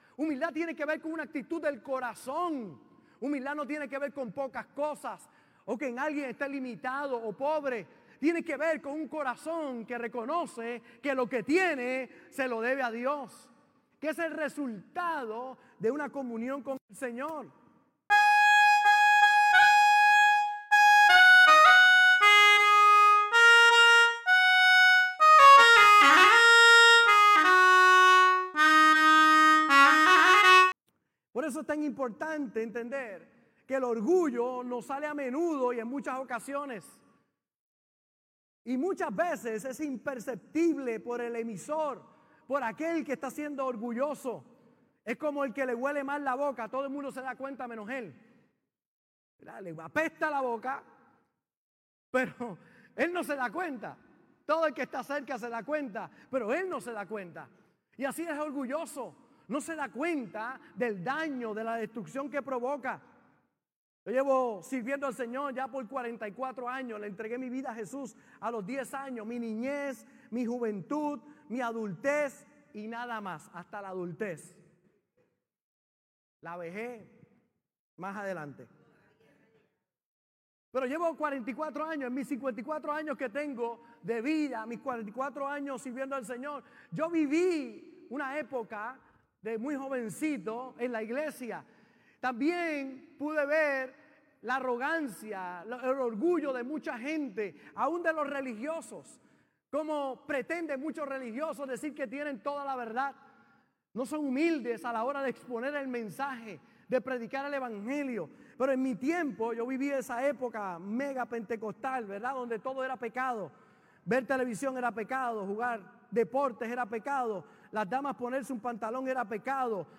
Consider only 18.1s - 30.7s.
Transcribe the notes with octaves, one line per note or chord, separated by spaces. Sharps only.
G#5
G#5
G#5
F#5
G#5
G#5
F#5
D#5
F#5
G#4
G#4
A#4
A#4
F#5
D#5
C#5
A#4
G#4
C#4
D#4
F#4
G#4
A#4
G#4
D#4
F#4
D#4
D#4
C#4
D#4
F#4
D#4
F#4
G#4
F#4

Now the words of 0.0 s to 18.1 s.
Humildad tiene que ver con una actitud del corazón. Humildad no tiene que ver con pocas cosas o que en alguien esté limitado o pobre. Tiene que ver con un corazón que reconoce que lo que tiene se lo debe a Dios, es el resultado de una comunión con el Señor.